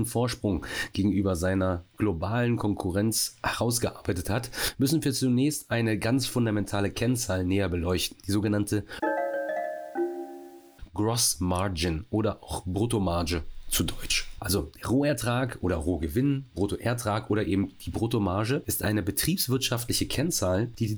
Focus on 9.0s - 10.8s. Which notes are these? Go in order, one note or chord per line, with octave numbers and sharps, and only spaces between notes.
D#4 A#4 C#5 D#5
C#5 F5
C#5
D#5
F5
D#5
C#4 F4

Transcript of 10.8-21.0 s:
Gross Margin oder auch Bruttomarge zu Deutsch. Also Rohertrag oder Rohgewinn, Bruttoertrag oder eben die Bruttomarge ist eine betriebswirtschaftliche Kennzahl, die die